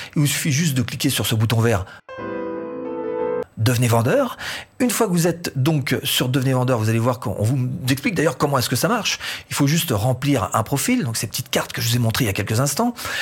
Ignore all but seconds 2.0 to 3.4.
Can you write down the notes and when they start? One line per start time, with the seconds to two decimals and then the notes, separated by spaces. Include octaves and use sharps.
2.09 C5
2.18 A2 G3 B3 B4
2.52 E3 A3 C4
2.85 E3 B3 A4
2.97 B4
3.04 A4
3.07 B4
3.19 C3 F#3 B3 A4 C5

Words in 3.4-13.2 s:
Devenez vendeur. Une fois que vous êtes donc sur Devenez vendeur, vous allez voir qu'on vous explique d'ailleurs comment est-ce que ça marche. Il faut juste remplir un profil, donc ces petites cartes que je vous ai montrées il y a quelques instants,